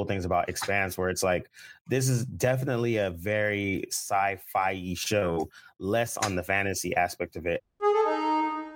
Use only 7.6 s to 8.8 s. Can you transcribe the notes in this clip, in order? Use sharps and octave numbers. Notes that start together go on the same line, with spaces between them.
G#4
A4
D#4